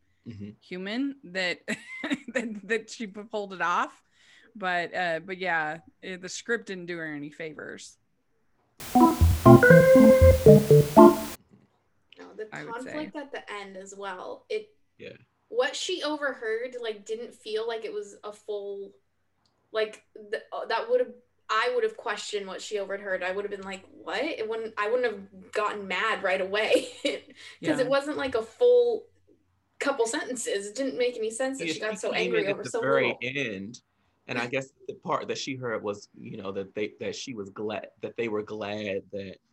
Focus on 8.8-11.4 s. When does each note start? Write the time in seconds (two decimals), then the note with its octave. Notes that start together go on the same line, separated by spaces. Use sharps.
8.95 B3
9.01 E4
9.21 E2
9.46 B2 A3 C4 F4
9.63 B4
9.70 E3 C5
9.95 A3 C4
10.21 E2
10.46 D3 G#3
10.71 D3
10.97 A3 D4 F4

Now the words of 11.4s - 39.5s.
No, the conflict at the end as well. It yeah. What she overheard like didn't feel like it was a full like the, uh, that would have I would have questioned what she overheard. I would have been like, "What?" It wouldn't. I wouldn't have gotten mad right away because yeah. it wasn't like a full couple sentences. It didn't make any sense that she got so angry over so very little. end. And I guess the part that she heard was, you know, that they that she was glad that they were glad that